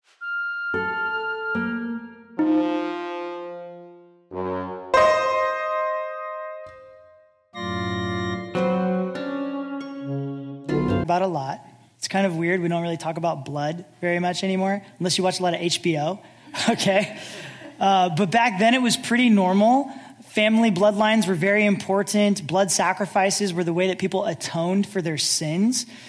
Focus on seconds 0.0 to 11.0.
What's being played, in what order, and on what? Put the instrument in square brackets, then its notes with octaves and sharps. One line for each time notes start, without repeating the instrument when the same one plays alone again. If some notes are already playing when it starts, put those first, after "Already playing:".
[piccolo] F6
[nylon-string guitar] A4
A#3
[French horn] F3 [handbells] D#4
[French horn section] F#2
[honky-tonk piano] C5 D#5
[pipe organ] F#2 A2 F4 D5 C6 A#6
[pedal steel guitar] F#3 [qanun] C4 B4 C5
[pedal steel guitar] C#4 [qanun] D4
[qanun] C#6
[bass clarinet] C#3
[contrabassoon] B1 [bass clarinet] D3 [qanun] F4 B4
[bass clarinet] G2 [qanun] C5 F5